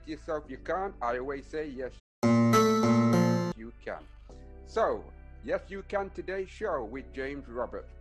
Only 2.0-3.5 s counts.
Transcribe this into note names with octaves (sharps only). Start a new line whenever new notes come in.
A#2
A3 E5
A#2
F3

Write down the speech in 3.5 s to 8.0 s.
you can. So, Yes You Can Today's show with James Roberts,